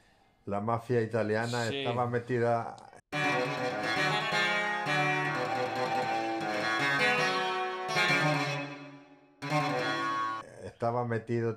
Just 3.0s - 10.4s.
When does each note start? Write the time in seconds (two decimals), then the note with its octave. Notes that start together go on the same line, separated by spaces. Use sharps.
3.12 D3 F#3
3.24 C#3
3.32 B2
3.45 C#3
3.57 B2
3.70 G#2
3.83 A2
3.96 D3 F#3
4.10 G#3
4.20 A3
4.32 F3 G#3
4.86 D3 F#3
5.25 A2
5.35 B2
5.45 A2
5.55 B2
5.66 A2
5.75 B2
5.86 A2
5.95 B2
6.02 A2
6.41 G#2
6.54 B2
6.60 A2
6.79 C#3
6.99 G#3 B3
7.18 F#3 A3
7.89 A3
7.95 F3 G#3
8.08 C#3 F3
8.21 D3
8.34 C#3
9.42 C#3
9.50 D3
9.60 C#3
9.69 B2
9.79 A2